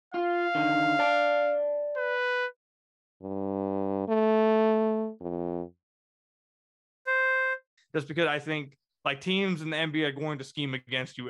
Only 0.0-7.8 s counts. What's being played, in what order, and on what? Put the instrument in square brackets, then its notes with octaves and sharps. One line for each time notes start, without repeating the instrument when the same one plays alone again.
[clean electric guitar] F4 [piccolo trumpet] F5
[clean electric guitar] D3 D#3
D5 A5
[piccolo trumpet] B4
[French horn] G2
A3
F2
[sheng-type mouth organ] C5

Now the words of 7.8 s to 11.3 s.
just because I think like teams in the NBA are going to scheme against you